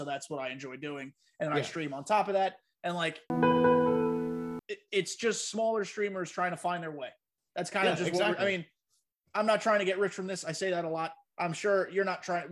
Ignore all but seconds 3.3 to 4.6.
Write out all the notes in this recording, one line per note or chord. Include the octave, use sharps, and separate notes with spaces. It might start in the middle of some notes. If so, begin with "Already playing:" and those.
Already playing: E3 B3
B4
B4
A4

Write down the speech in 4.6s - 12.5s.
it, it's just smaller streamers trying to find their way. That's kind Yeah, of just what exactly. we're, I mean. I'm not trying to get rich from this. I say that a lot. I'm sure you're not trying.